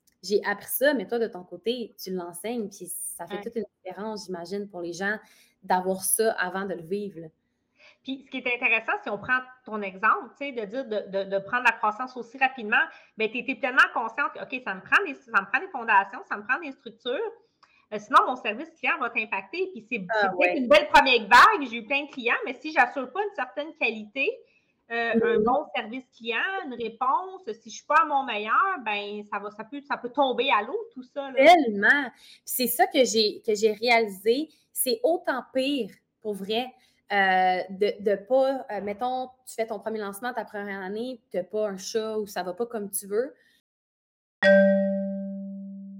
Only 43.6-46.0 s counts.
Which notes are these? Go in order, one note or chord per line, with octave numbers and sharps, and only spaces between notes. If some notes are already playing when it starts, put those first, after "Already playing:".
G3 D5 G6